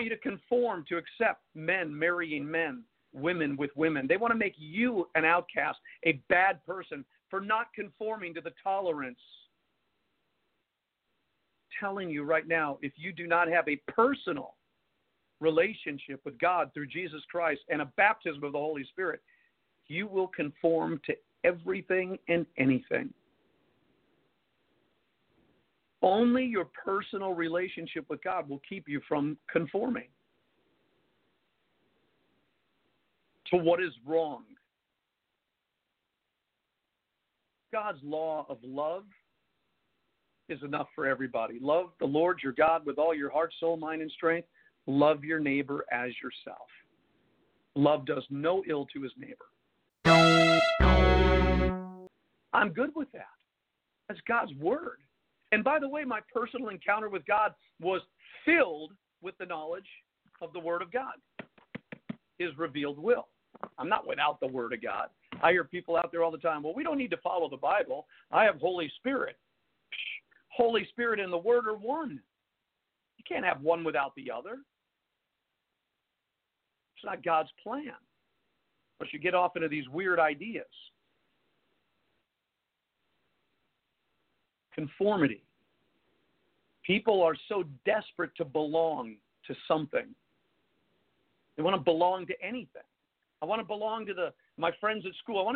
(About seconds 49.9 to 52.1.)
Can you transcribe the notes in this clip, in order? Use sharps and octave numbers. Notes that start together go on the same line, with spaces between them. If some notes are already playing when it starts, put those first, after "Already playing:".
E3 E5 F5
C2 F#3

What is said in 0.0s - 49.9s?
you to conform, to accept men marrying men, women with women. They want to make you an outcast, a bad person for not conforming to the tolerance. Telling you right now, if you do not have a personal relationship with God through Jesus Christ and a baptism of the Holy Spirit, you will conform to everything and anything. Only your personal relationship with God will keep you from conforming to what is wrong. God's law of love is enough for everybody. Love the Lord your God with all your heart, soul, mind, and strength. Love your neighbor as yourself. Love does no ill to his neighbor.